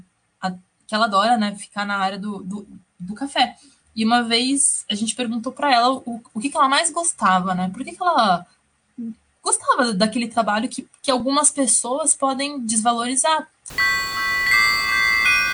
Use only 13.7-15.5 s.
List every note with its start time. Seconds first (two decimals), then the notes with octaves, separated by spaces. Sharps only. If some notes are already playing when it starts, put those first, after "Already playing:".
13.78 C#6 E6 G6 B6
14.15 C#6 E6 G6
14.47 B6
14.51 D6 G6 C7
14.89 D6 G6
15.25 D6 F#6 D#7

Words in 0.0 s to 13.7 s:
a, que ela adora, né, ficar na área do, do, do café. E uma vez a gente perguntou para ela o, o que, que ela mais gostava, né? Por que, que ela gostava daquele trabalho que, que algumas pessoas podem desvalorizar.